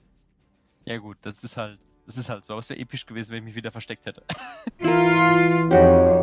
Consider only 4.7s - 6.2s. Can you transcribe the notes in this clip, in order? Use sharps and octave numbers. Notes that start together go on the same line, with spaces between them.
E3 E4 F4 A#4
F2 D#4 F#4 G4 C#5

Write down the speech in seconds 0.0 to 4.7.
Ja gut, das ist halt, das ist halt so. Aber es wäre episch gewesen, wenn ich mich wieder versteckt hätte.